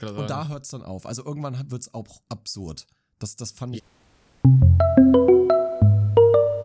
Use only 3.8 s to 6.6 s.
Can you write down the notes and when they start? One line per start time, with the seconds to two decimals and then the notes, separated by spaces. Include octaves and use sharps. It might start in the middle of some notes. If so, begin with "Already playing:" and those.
4.45 C3
4.62 F2
4.80 E5
4.97 C4
5.14 B4
5.28 F#4
5.50 E5
5.82 G#2
6.17 A#4
6.34 D5